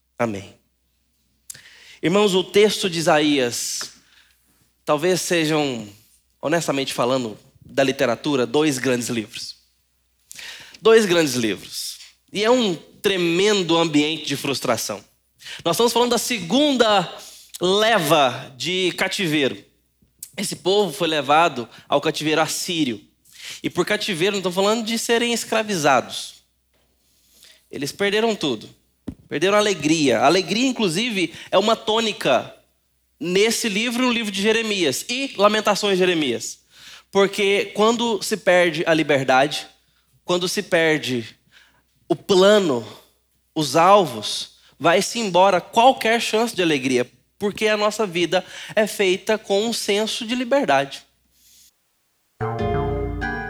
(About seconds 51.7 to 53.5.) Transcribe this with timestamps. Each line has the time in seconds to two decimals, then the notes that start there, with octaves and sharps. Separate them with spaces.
52.41 A#2 A4 F#5 G5 C6
52.59 A1 F2 A2 F4 G#4
52.74 D3
53.21 A#3 G#4 F#5 G5 B5 F#6